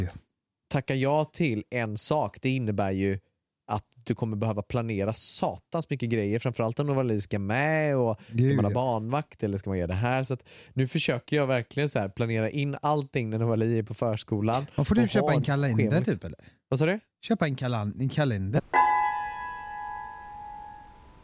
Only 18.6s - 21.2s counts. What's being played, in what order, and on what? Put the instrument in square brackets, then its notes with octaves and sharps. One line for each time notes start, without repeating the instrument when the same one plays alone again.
[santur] G#5 A5 B5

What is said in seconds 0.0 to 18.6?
Att tacka ja till en sak, det innebär ju att du kommer behöva planera satans mycket grejer, framförallt om Novali ska med och ska Gud, man ha barnvakt eller ska man göra det här? Så nu försöker jag verkligen så här planera in allting när Novali är på förskolan. Ja, får du och köpa en kalender typ eller? Vad sa du? Köpa en, kalan- en kalender.